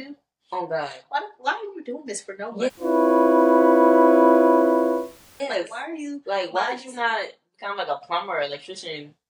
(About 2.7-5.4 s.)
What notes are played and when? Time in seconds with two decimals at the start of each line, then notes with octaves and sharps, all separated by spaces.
2.81 C4 E4 F4 B4 C#5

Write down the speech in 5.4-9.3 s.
Yes. Like, why are you? Like, why did you not become like a plumber, electrician,